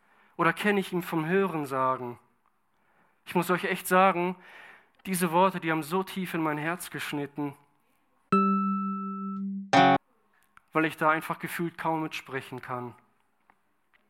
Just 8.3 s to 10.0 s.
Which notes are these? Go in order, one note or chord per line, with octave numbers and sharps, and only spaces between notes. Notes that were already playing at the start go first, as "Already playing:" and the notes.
G3 E6
C#3 F#3 G5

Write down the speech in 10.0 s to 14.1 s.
weil ich da einfach gefühlt kaum mitsprechen kann.